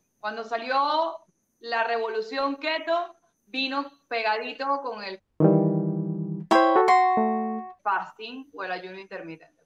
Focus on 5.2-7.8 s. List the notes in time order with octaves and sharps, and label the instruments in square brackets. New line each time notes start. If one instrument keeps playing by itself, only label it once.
[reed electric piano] D#3 E3 G3
[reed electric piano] E4 C5 [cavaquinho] C#5 G5 B5
[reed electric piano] F#4 A4
[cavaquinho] F#4 C6 [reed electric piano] C#6
[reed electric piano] A3